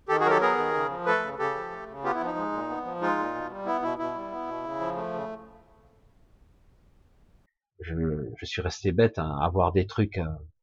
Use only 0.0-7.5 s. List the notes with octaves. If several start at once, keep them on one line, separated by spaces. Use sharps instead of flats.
D#3 G4 A4
F#4 G#4
F#3 G4 A4 A#4
B3 G#4 A#4
D#3
C#3
F3
A3 A4 B4
C#3
C#3 G4 A4
F3
A3
C#3
B3 F4 G4
E4
F3
D#4
G#3
A#2
B3
F3
G#3 D#4 F4
A#2
B2
G3
B3 E4
B2 E4
B2 E4
G3
B3
B2
C#3
F3
A3
C#3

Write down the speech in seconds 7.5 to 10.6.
je, je, suis resté bête à avoir des trucs à